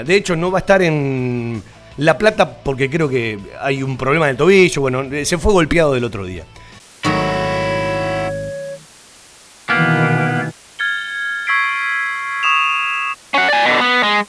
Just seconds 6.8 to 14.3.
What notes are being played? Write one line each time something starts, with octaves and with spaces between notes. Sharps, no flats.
G#1 D#3 F#3 A3 E4 F#4 C#5
B2 D#3 E3 A#3 B3
F6 G#6 A6 C#7 G7
C#6 E6 G#6 B6 C7 D7
C#6 D#6 E7 F7
C#4 F#5
D5 G#5
B2 D3
B3
G#3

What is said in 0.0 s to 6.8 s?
De hecho, no va a estar en La Plata porque creo que hay un problema en el tobillo, bueno, se fue golpeado del otro día.